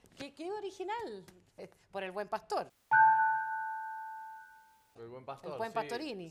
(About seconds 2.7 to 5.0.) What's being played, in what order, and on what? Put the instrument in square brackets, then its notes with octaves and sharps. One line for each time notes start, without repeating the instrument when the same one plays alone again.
[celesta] A5 F#6 G6